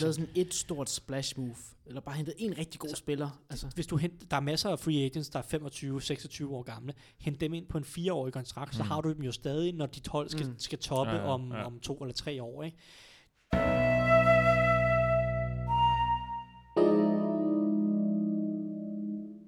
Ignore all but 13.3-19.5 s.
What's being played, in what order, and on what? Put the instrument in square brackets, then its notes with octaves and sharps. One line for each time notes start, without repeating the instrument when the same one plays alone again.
[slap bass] B1 [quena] E5
[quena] A#5
[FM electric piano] F3 G#3 D#4 E4 D5 D#5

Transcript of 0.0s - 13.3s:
lavet sådan et stort splash move, eller bare hentet en rigtig god spiller. Altså, hvis du hent, der er masser af free agents, der er 25-26 år gamle, hent dem ind på en fireårig kontrakt, mm. så har du dem jo stadig, når dit hold skal, Mm. skal toppe Ja, ja, ja, om, om to eller tre år. Ikke?